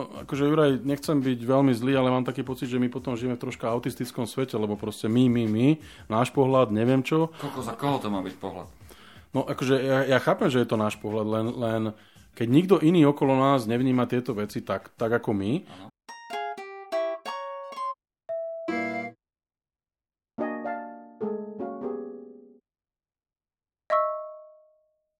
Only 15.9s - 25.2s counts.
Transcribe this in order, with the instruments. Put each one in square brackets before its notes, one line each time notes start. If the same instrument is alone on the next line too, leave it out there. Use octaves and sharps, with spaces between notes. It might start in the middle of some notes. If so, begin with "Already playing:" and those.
[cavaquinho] A#5
G#4 F5
G4
E4 G4 C#6
C#5 F#5 A#5 C#6
C#5 C6
[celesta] E5
[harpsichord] G2 A#2 A#3 [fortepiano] E4 [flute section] F5
[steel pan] A#3 D4 F#4 D#5 G#5
D5 F5 A5
G#3 A3 G#4 A4
A#3 C#4 F#4 F5
B3 G4 G#4
[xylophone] D#5 E5 C#6 E6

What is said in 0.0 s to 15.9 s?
akože Juraj, nechcem byť veľmi zlý, ale mám taký pocit, že my potom žijeme v troška autistickom svete, lebo proste my, my, my, náš pohľad, neviem čo. Koľko za koho to má byť pohľad? No, akože ja, ja chápem, že je to náš pohľad, len, len keď nikto iný okolo nás nevníma tieto veci tak, tak ako my, ano.